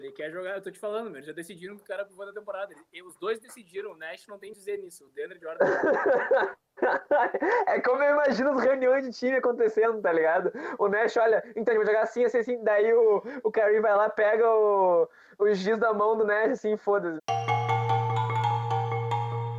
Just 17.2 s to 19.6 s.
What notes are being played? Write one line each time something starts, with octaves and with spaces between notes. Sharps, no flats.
A#2 F5 G5
A#2 F#5 G#5
A#2 G5 A5
A#2 G5 A5
A#2
A5 B5
A#2
A5
G#5 A#5
A#2
A#2 G5 A5
A#2
A#2 G#5 A#5
A#2